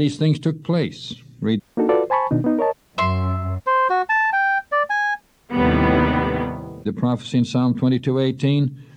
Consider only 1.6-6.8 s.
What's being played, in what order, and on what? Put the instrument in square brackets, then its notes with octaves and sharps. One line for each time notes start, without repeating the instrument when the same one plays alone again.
[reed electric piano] A#3 D4 D#4 F#4 A4
F4 F#4 A4 B4 D5
C5 G#5 A5 B5 C#6
B2 D#3 D4 D#4
B3 D#4
A#4 C#5 D#5 A5
[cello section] F#2 [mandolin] E5 C6
[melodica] C5
F#4
A5
G5
D5
G#5
[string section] D#2 A2 C3 D#3 G3 B3